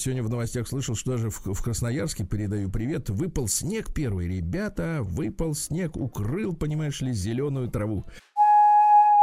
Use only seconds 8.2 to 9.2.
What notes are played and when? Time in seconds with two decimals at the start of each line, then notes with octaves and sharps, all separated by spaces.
8.37 G#5